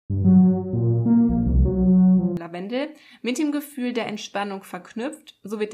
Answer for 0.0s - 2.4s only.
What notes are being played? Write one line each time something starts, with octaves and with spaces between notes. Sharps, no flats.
G2
F#3
A#2
A#3
A#1
C2
F#3
F3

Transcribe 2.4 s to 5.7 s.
Lavendel, mit dem Gefühl der Entspannung verknüpft. So wird